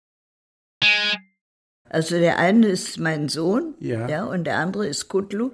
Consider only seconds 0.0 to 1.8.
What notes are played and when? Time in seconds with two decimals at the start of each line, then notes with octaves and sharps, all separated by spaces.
0.83 G#3